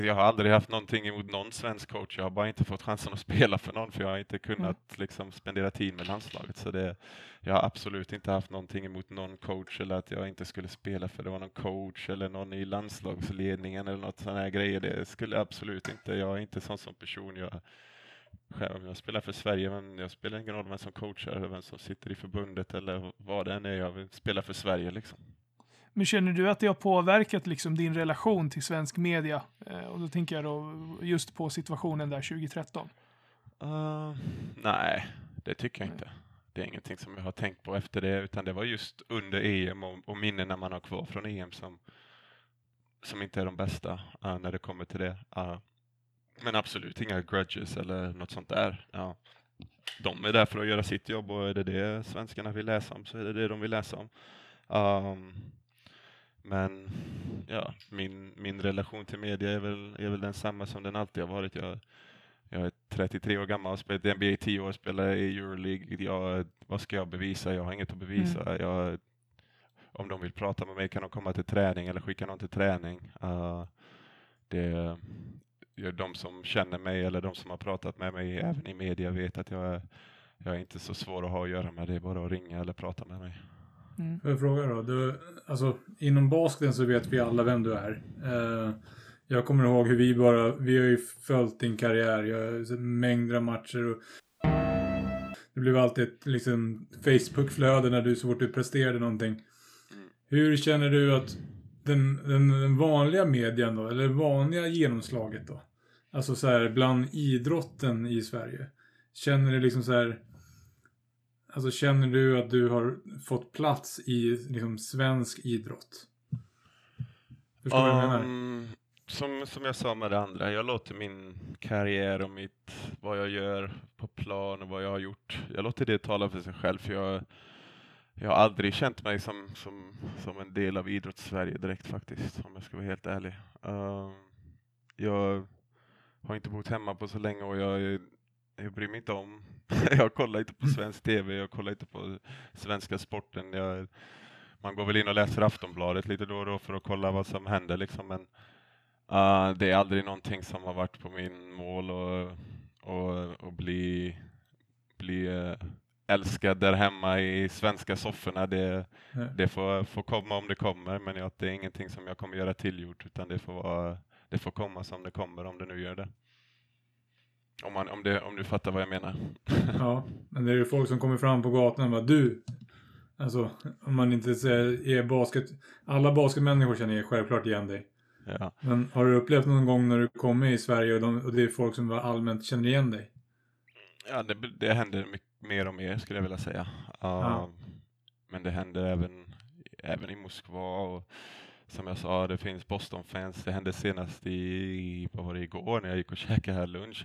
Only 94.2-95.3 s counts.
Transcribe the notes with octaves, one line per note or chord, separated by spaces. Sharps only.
C2 F#2 D#3 E5